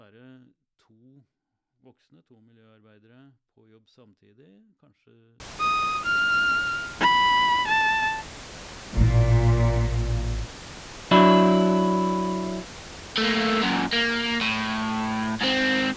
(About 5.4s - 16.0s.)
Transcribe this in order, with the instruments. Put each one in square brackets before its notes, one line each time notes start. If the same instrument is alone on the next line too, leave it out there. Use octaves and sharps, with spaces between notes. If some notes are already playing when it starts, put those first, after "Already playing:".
[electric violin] D#6
F6
B5
A5
[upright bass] A1 E4 [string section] A#2
[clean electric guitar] F#3 D4 E4
[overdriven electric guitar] A3 A#3
F#2 A#2
A#3
A2
G#2 C4